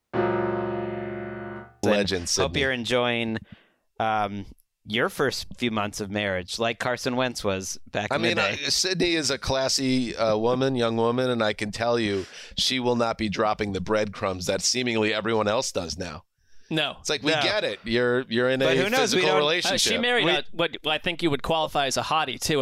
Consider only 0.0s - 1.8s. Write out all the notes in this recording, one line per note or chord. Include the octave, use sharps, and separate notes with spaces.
C#2 A#2 F3 F#3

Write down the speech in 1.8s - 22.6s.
The legend, Hope you're enjoying um, your first few months of marriage, like Carson Wentz was back I mean, the uh. Sydney is a classy uh, woman, young woman, and I can tell you she will not be dropping the breadcrumbs that seemingly everyone else does now. No, It's like we No. get it. You're you're in But a who knows? Physical relationship. Uh, she married We- a, what I think you would qualify as a hottie too.